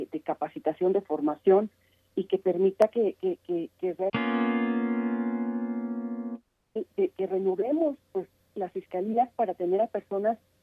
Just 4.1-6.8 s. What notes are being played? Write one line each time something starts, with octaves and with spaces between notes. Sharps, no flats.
A#3 B3 C#4 F4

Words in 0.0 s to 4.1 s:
capacitación, de formación y que permita que, que, que,